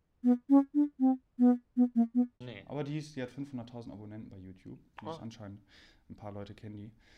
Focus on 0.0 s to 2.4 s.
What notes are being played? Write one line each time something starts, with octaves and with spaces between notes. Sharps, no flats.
B3
C#4
D4
C4
B3
B3
A#3
B3